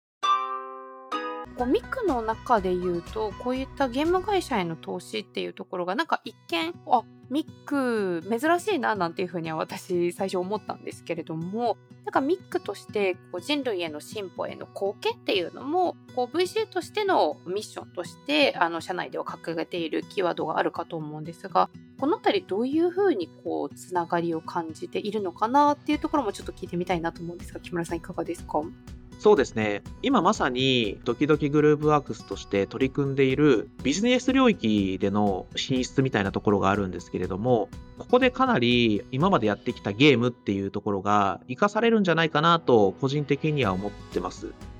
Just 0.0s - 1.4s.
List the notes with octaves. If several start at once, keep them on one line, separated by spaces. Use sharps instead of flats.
C4 G4 D6
B3 D#4 G#4 D#6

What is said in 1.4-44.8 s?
こうミクの中で言うとこういったゲーム会社への投資っていうところがなんか一見あミック珍しいななんていうふうには私最初思ったんですけれどもなんかミックとしてこう人類への進歩への貢献っていうのもこう VC としてのミッションとしてあの社内では掲げているキーワードがあるかと思うんですがこの辺りどういうふうにこうつながりを感じているのかなっていうところもちょっと聞いてみたいなと思うんですが木村さんいかがですか？そうですね。今まさにドキドキグループワークスとして取り組んでいるビジネス領域での進出みたいなところがあるんですけれども、ここでかなり今までやってきたゲームっていうところが活かされるんじゃないかなと個人的には思ってます。